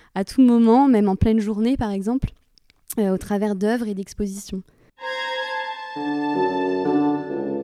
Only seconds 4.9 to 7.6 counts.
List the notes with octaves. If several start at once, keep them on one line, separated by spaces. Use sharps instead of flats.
C5 A#5 G#6
A5
D3
F#2
D3
C#2